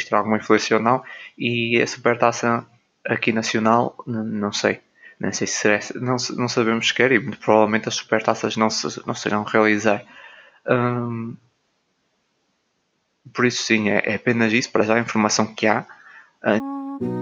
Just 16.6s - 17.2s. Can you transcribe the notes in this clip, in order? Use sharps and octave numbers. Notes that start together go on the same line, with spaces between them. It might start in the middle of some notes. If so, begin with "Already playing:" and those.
Already playing: C#4
B2 F#3 B3 D#4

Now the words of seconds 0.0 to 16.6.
terá alguma influência ou não, e a Supertaça aqui nacional, não sei. Não sei se será, não, não sabemos sequer e provavelmente as supertaças não se não serão realizar por isso, sim, é, é, apenas isso. Para já, a informação que há. Uh,